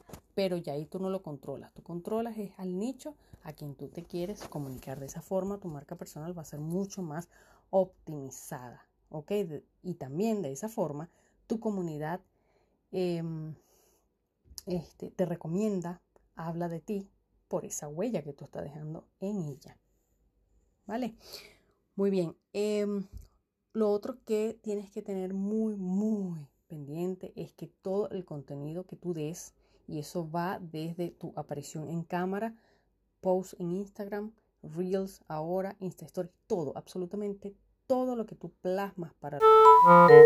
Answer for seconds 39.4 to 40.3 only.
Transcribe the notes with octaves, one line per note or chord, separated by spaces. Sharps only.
A4
B5
F3
D3 A#4